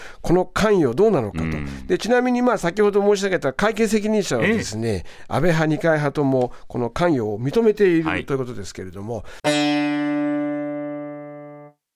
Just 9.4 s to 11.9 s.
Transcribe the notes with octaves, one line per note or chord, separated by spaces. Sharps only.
D3 D4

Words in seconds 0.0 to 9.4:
この関与どうなのかと、うん、でちなみにまあ先ほど申し上げた会計責任者はですね、安倍派、二階派ともこの関与を認めている、はい、ということですけれども、